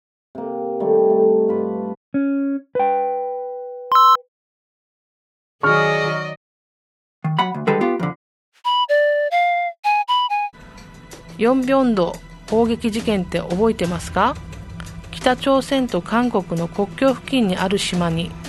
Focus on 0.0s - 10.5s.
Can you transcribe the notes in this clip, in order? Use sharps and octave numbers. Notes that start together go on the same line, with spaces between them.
C3 A#3
D#3 G3 A3 D#4
A3
G2 F4 B4 D6
C#4
B4 G5
C6 E6
D#3 F#3 G#4 D5 D#5 C#6 F6
D#3
F#3 F#5 B5
D2
D3 D#3 G3 G#3 A4 B4
B3 F4 G4
F2 D3
B5
D5
F5
G#5
B5
G#5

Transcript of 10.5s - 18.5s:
ヨンビョンド砲撃事件って覚えてますか？北朝鮮と韓国の国境付近にある島に